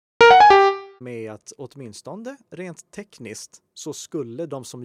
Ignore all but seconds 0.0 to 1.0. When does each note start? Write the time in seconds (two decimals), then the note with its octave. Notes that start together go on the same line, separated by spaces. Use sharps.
0.21 A#4
0.31 F#5
0.40 G#5
0.50 G4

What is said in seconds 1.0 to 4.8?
med att åtminstone rent tekniskt så skulle de som